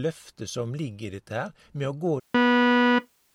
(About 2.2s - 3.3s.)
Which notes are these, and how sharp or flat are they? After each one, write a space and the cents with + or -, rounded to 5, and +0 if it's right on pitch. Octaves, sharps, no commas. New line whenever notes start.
B3 -20